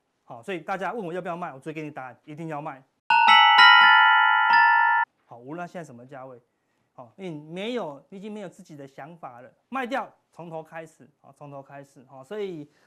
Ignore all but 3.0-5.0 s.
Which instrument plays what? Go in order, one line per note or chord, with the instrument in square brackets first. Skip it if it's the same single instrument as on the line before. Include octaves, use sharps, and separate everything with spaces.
[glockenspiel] A5 A#5 F#6 F7
G#5 A5 E6 B6 C#7 F#7
B5 F6 A#6 B6 D#7 F#7
A5 A6
A#5 A6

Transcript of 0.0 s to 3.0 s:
好，所以大家问我要不要卖，我直接给你答案，一定要卖。